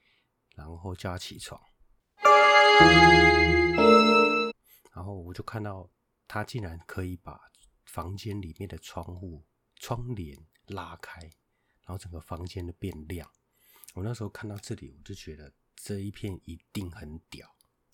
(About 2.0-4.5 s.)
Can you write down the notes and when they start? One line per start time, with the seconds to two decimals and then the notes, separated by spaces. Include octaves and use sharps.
2.25 G#4 D5 D6 F6 C7
2.80 D#2 E3 F4
3.78 A3 D4 A#4 E6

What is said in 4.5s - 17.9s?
然后我就看到他竟然可以把房间里面的窗户窗帘拉开，然后整个房间都变亮。我那时候看到这里，我就觉得这一片一定很屌，